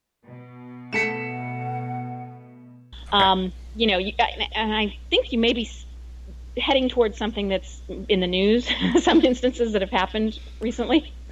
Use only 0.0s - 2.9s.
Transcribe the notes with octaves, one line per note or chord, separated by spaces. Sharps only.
B2
A3 A4 F#5 B6 C#7 E7